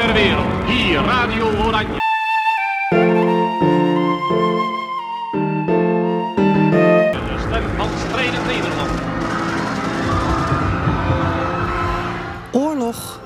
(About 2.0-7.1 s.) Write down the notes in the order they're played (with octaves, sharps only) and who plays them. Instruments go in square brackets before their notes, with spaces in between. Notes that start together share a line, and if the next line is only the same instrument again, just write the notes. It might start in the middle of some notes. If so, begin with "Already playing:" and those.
Already playing: [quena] A5
G5
[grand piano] F3 A3 [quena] F5
[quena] G5
A#5
A5
C6
A#5
[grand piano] D3 F3
[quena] C6
[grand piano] F3 A3
[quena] A#5
[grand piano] D#3 G3 [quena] A5
[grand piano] F3 A3
[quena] A#5
[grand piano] D#3 G3 [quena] A5
[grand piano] D#3 G3
[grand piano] F3 A3 [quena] D#5